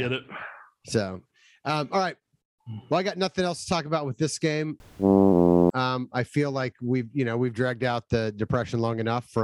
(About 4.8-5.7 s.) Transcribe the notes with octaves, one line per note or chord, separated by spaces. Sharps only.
G2
F2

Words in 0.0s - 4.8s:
get it. So, um, all right. Well, I got nothing else to talk about with this game.